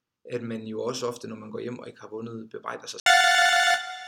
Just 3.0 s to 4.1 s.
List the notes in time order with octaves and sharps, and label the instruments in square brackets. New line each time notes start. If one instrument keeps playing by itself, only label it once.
[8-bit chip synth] F5 F#5 A6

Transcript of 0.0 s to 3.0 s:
at man jo også ofte, når man går hjem og ikke har vundet, bebrejder sig